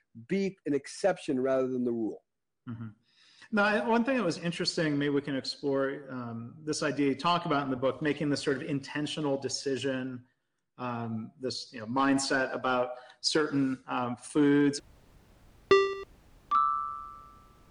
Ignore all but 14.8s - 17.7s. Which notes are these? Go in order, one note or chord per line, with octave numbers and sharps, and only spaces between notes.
G4
D6 E6